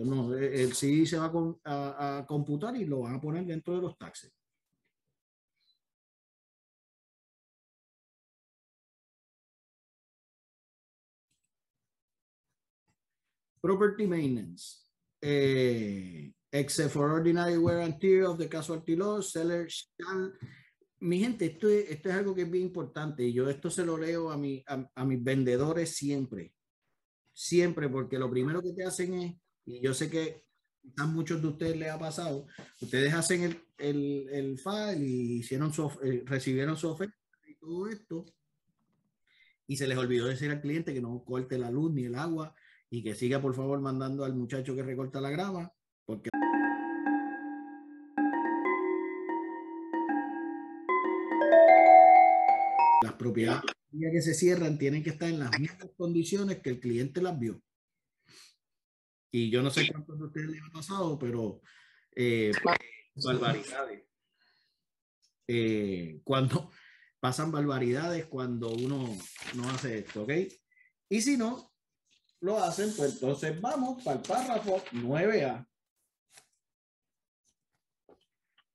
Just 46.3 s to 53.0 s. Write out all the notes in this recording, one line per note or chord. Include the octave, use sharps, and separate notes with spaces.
D4
E4
D4
D4
D4
D4
E4
E4
F#4
E4
E4
D4
F#4
E4
E4
D5
E5
F#5
G5
F#5
G5
G5
A#5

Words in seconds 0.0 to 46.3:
No, el CDD se va a, a computar y lo van a poner dentro de los taxes. Property maintenance. Eh, except for ordinary wear and of the casualty loss, seller shall... Mi gente, esto es, esto es algo que es bien importante y yo esto se lo leo a, mi, a, mis vendedores siempre. Siempre, porque lo primero que te hacen es, y yo sé que a muchos de ustedes les ha pasado, ustedes hacen el, el, el file y hicieron su, eh, recibieron su oferta y todo esto, y se les olvidó decir al cliente que no corte la luz ni el agua y que siga por favor mandando al muchacho que recorta la grama, porque